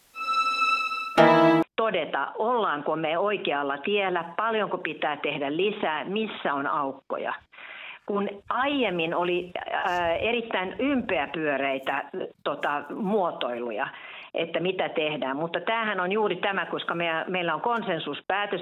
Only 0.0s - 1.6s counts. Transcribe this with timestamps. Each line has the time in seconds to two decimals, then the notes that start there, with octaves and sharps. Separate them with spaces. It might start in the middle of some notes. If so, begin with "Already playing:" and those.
0.21 E6
1.17 D#3 E3 A#3 E4